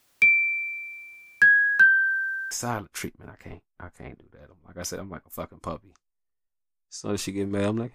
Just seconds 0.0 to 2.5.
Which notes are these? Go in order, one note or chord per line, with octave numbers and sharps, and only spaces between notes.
D7
G#6
G6